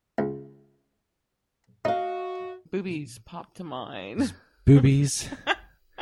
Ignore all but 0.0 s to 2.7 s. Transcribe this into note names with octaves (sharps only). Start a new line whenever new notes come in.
C#2
D#4 F#4 D#5 F5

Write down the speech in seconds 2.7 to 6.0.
Boobies pop to mind. Boobies.